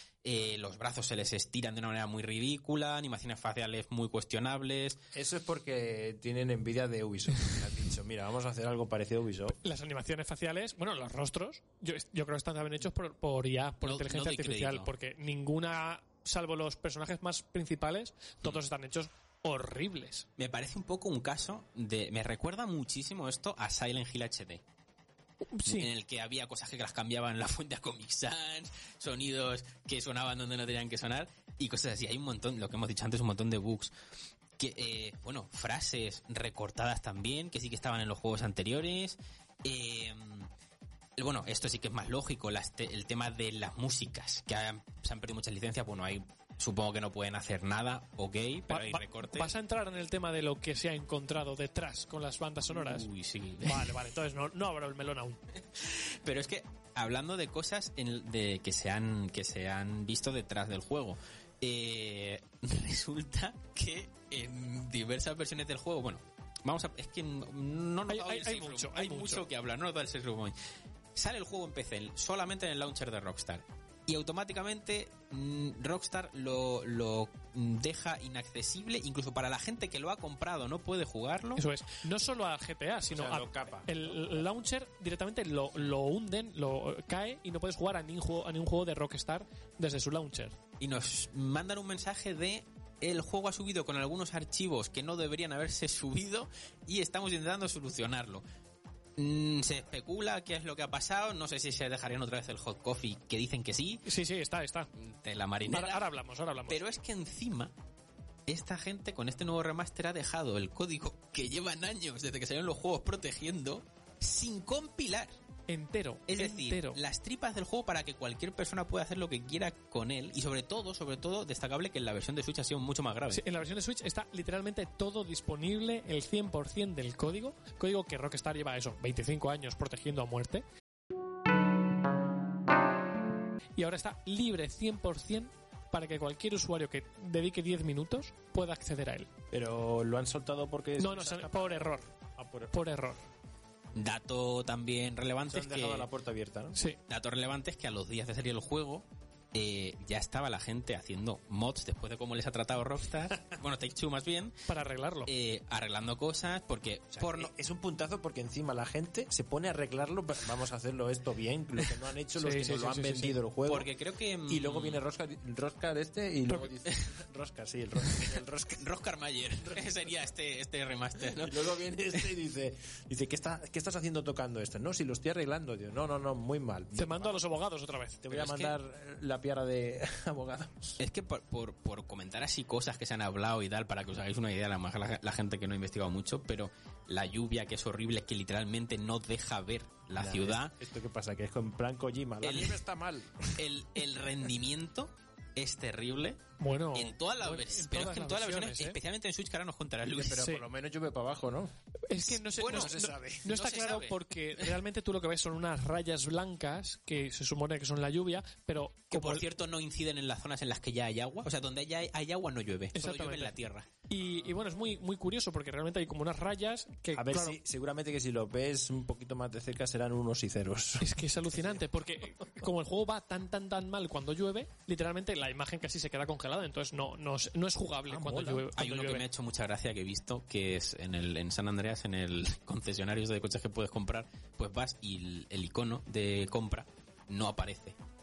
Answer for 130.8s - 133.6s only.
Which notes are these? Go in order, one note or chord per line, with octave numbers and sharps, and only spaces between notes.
F#4
D3 F#3 D#4 A4 B4
C#3
C3 D4 D#4 F4 C#5
A3 F4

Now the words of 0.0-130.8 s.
Eh, los brazos se les estiran de una manera muy ridícula, animaciones faciales muy cuestionables. Eso es porque tienen envidia de Ubisoft. Me han dicho, mira, vamos a hacer algo parecido a Ubisoft. Las animaciones faciales, bueno, los rostros, yo, yo creo que están también hechos por, por IA, por No- inteligencia no artificial, crédito. porque ninguna, salvo los personajes más principales, todos están hechos horribles. Me parece un poco un caso de... Me recuerda muchísimo esto a Silent Hill HD. En el que había cosas que las cambiaban en la fuente a Comic Sans, sonidos que sonaban donde no tenían que sonar y cosas así. Hay un montón, lo que hemos dicho antes, un montón de bugs. Que, eh, bueno, frases recortadas también, que sí que estaban en los juegos anteriores. Eh, bueno, esto sí que es más lógico, el tema de las músicas, que se han perdido muchas licencias, bueno, hay, supongo que no pueden hacer nada, ok, pero Va- hay recortes. ¿Vas a entrar en el tema de lo que se ha encontrado detrás con las bandas sonoras? Uy, sí. Vale, vale, entonces no, no abro el melón aún. Pero es que hablando de cosas en- de que se han que se han visto detrás del juego, eh, resulta que en diversas versiones del juego, bueno, vamos a es que no no nos Hay- da hoy hay- el hay mucho, hay mucho que hablar, no nos da el. Sale el juego en PC solamente en el launcher de Rockstar. Y automáticamente mm, Rockstar lo, lo mm, deja inaccesible, incluso para la gente que lo ha comprado no puede jugarlo. Eso es. No solo a GTA, sino sea, a capa. el launcher directamente lo, lo hunden, lo cae y no puedes jugar a ningún juego, a ningún juego de Rockstar desde su launcher. y nos mandan un mensaje de el juego ha subido con algunos archivos que no deberían haberse subido y estamos intentando solucionarlo. Mm, se especula qué es lo que ha pasado, no sé si se dejarían otra vez el hot coffee, que dicen que sí, Sí, sí, está, está. de la marinera. Ahora, ahora hablamos, ahora hablamos. Pero es que encima, esta gente con este nuevo remaster ha dejado el código que llevan años desde que salieron los juegos protegiendo sin compilar. Entero. Es decir, entero. las tripas del juego para que cualquier persona pueda hacer lo que quiera con él y sobre todo, sobre todo, destacable que en la versión de Switch ha sido mucho más grave. Sí, en la versión de Switch está literalmente todo disponible, el 100% del código. Código que Rockstar lleva eso, 25 años protegiendo a muerte.